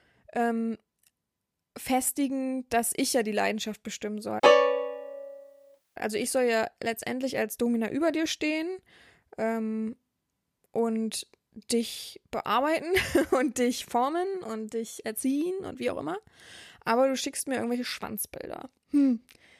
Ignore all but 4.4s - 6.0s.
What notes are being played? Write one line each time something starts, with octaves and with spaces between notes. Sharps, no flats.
C#4 B4 C#5 D5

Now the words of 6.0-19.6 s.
Also ich soll ja letztendlich als Domina über dir stehen ähm, und dich bearbeiten und dich formen und dich erziehen und wie auch immer. Aber du schickst mir irgendwelche Schwanzbilder. Hm.